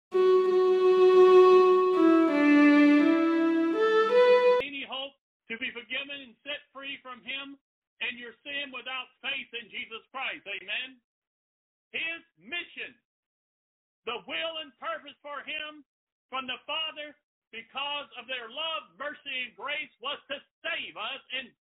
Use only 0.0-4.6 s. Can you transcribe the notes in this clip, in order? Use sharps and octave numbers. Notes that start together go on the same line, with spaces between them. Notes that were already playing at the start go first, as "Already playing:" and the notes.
F#4
F#4
E4
D4
E4
A4
B4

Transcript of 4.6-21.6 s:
any hope to be forgiven and set free from him and your sin without faith in Jesus Christ. Amen. His mission, the will and purpose for him from the Father because of their love, mercy, and grace was to save us and